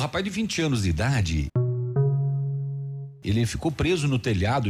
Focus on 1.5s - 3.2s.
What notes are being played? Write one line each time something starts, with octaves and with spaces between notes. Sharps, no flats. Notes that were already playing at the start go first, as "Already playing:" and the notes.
B2
C#3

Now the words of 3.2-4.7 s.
ele ficou preso no telhado